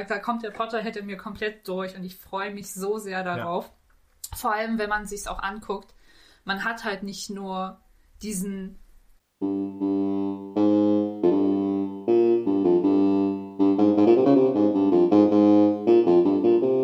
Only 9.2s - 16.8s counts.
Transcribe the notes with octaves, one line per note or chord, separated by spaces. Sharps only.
G2
G2
G#2
F2
G2
A#2
G2
F2
G2
G2
G#2
G#2
A#2
C3
C#3
C3
G#2
G2
F2
G#2
G#2
A#2
F2
G2
A#2
C3